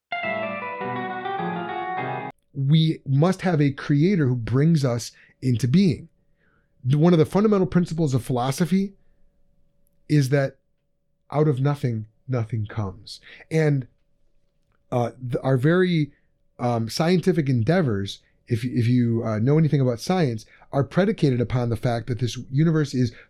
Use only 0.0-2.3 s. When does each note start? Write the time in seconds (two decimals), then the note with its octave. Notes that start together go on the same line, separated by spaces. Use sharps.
0.12 F5
0.23 A2 E3 G3 E5
0.43 D5
0.62 B4
0.81 B2 G3 F#4
0.96 F#4
1.10 F#4
1.25 G4
1.39 A2 F3 G#4
1.56 F4
1.69 F#4
1.97 C3 D#3 G3 G#4